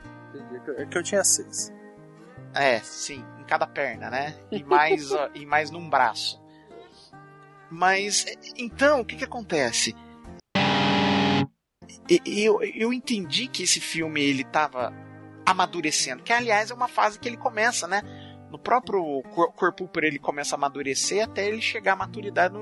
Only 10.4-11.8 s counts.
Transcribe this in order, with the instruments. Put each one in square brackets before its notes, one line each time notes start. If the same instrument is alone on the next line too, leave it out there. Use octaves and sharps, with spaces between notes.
[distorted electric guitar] G2 C#3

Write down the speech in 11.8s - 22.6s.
Eu, eu entendi que esse filme ele tava amadurecendo, que aliás é uma fase que ele começa, né? No próprio cor- corpo por ele começa a amadurecer até ele chegar à maturidade no